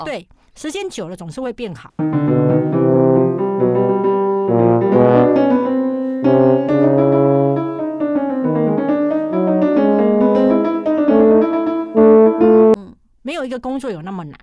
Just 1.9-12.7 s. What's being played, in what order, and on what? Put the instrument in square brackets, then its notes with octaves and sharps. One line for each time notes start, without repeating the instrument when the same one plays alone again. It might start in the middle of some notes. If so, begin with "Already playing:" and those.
[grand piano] D#3
D3
[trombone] B2 [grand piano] D3
[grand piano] D#3
[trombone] C3 [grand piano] E3
[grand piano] E3
F3
G3
[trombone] B2 [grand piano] F#3
[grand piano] G3
G3
G3
[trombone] A#2 [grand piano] F#3
[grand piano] F3
G3
[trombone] B2 [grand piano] G#3
[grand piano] D4
C#4
B3
C4
[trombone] C3 [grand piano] C#4
[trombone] C#3 [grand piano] D4
[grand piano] D#4
E4
E4
E4
D#4
D4
C#4
C4
[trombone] D#3 [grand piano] B3
[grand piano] A#3
G#3
C#4
D4
D#4
[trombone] F#3 [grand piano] E4
[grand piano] D#4
D4
[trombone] G#3 [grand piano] C#4
[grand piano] A#3
B3
C4
E4
E4
D#4
D4
[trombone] A3 [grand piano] C#4
[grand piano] D4
D#4
E4
E4
E4
[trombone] A3 [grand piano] D4
[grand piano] E4
[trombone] A3 [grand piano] F4